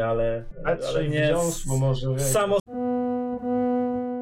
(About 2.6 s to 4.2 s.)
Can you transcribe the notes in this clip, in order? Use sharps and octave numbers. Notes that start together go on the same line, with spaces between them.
B3
B3